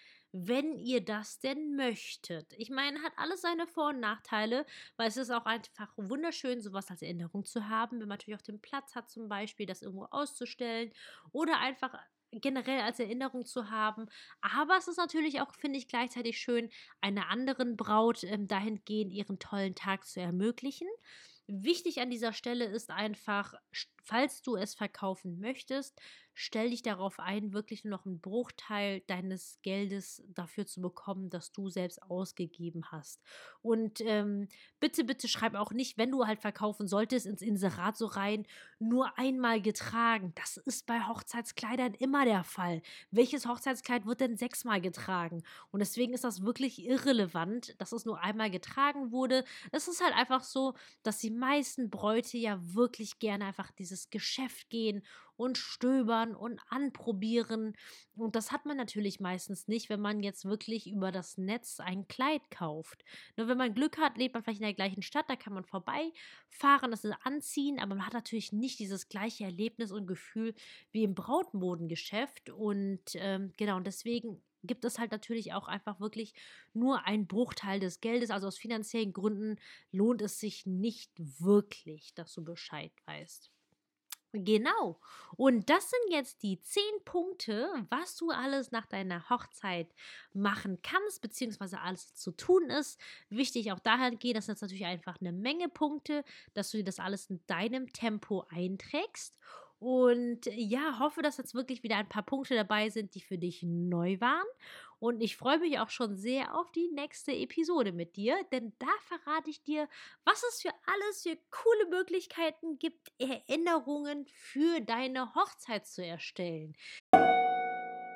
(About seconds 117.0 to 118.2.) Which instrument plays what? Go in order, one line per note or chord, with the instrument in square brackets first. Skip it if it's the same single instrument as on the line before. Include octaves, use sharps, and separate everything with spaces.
[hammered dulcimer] F#5